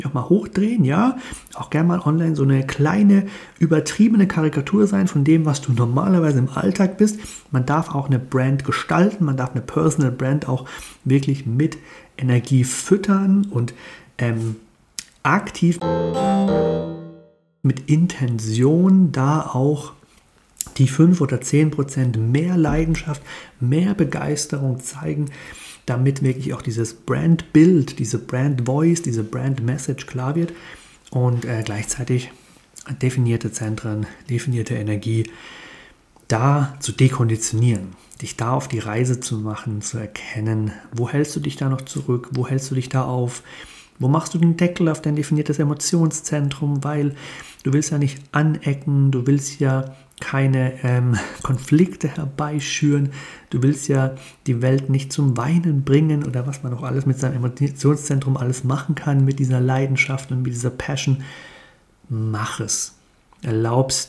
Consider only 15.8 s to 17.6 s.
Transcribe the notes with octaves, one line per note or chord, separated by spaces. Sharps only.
E2 A4 C5
C3 G3 C4
E2 A#4 D5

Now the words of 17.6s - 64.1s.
mit Intention da auch die 5 oder 10 Prozent mehr Leidenschaft, mehr Begeisterung zeigen, damit wirklich auch dieses Brand-Bild, diese Brand-Voice, diese Brand-Message klar wird. Und äh, gleichzeitig definierte Zentren, definierte Energie da zu dekonditionieren, dich da auf die Reise zu machen, zu erkennen, wo hältst du dich da noch zurück, wo hältst du dich da auf, wo machst du den Deckel auf dein definiertes Emotionszentrum, weil du willst ja nicht anecken, du willst ja keine ähm, Konflikte herbeischüren. Du willst ja die Welt nicht zum Weinen bringen oder was man auch alles mit seinem Emotionszentrum alles machen kann, mit dieser Leidenschaft und mit dieser Passion. Mach es. Erlaub's